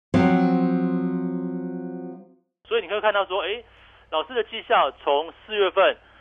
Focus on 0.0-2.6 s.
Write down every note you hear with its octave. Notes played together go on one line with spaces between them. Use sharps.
F3 F#3 C4